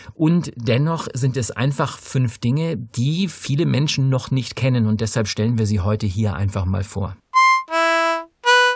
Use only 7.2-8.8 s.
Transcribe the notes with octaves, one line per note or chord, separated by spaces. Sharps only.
C6
E4
B4